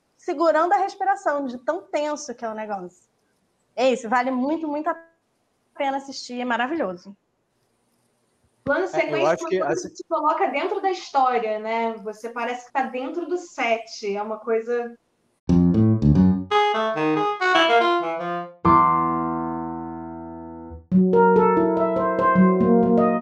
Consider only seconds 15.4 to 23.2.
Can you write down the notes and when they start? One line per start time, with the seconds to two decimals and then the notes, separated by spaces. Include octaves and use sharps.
15.49 F2
15.74 A2
16.02 D2
16.15 F#2
16.51 G#4
16.74 A3
16.96 D#3
17.16 G#4
17.41 F#4
17.55 E4
17.69 A#3
17.81 F4
18.02 E3
18.19 F3
18.64 E2 C6 D6
20.92 F#3
21.13 A#4
21.36 A4
21.57 E4
21.77 E5
21.96 C5
22.19 C5
22.35 F#3
22.61 A#3
22.83 A#3
22.98 D#5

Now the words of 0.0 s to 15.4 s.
segurando a respiração, de tão tenso que é o negócio. É isso, vale muito, muito a pena assistir, é maravilhoso. Plano é, sequência é, que, assim... te coloca dentro da história, né? Você parece que está dentro do set, é uma coisa